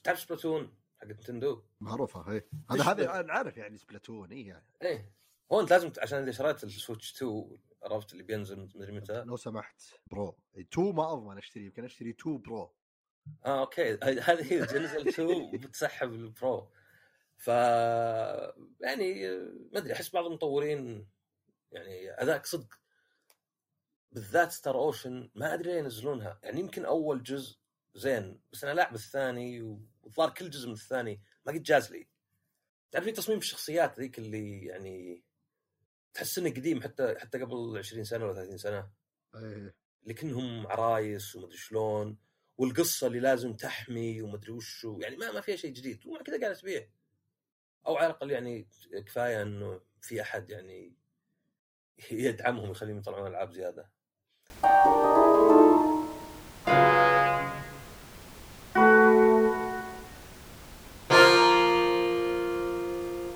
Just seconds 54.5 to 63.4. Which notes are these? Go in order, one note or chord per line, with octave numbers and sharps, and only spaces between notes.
D5 G5 A#5 C#6
D4 G4 A#4
D#5
E4 G#4
A3 C6 C#6
D#4 F4 A4
C#3 F#3 G#3 F4 B4 F5
A3 F#4 B4
F3 A#3 F4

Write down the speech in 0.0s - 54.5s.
تعرف Splatoon؟ حق Nintendo. معروفة هي هذا إيش هذا؟ أنا عارف يعني Splatoon اي يعني. إيه. هو انت لازم عشان إذا شريت ال Switch 2 عرفت اللي بينزل مدري متى؟ لو سمحت Pro. 2 ما أضمن أشتري يمكن أشتري 2 Pro. آه أوكي. هذه هي تنزل 2 بتسحب ال Pro. ف يعني ما أدري أحس بعض المطورين يعني هذاك صدق. بالذات Star Ocean ما أدري ليه ينزلونها. يعني يمكن أول جزء زين بس أنا لاعب الثاني والظاهر كل جزء من الثاني. ما قد جاز لي. تعرف في تصميم الشخصيات ذيك اللي يعني تحس إنه قديم حتى حتى قبل 20 سنة ولا 30 سنة. إيه. اللي كأنهم عرايس ومدري شلون والقصة اللي لازم تحمي ومدري وش يعني ما ما فيها شيء جديد. ومع كذا قاعد تبيع أو على الأقل يعني كفاية إنه في أحد يعني يدعمهم يخليهم يطلعون ألعاب زيادة.